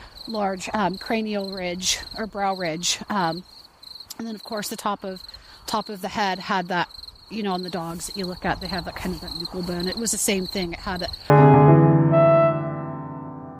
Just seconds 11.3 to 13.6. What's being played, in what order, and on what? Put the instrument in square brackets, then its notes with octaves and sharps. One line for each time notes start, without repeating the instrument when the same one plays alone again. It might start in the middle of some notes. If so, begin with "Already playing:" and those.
Already playing: [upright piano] D3 [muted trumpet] G#4
[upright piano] C3
D3
E3
[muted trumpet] E5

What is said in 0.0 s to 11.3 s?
large um, cranial ridge or brow ridge. Um, and then, of course, the top of top of the head had that you know, on the dogs that you look at, they have that kind of that nuchal bone. It was the same thing. It had a,